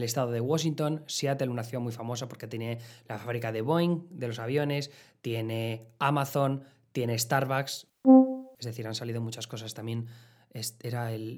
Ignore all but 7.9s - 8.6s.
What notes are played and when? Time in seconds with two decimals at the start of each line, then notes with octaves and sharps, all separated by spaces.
8.06 C4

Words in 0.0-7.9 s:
estado de Washington. Seattle, una ciudad muy famosa porque tiene la fábrica de Boeing, de los aviones, tiene Amazon, tiene Starbucks,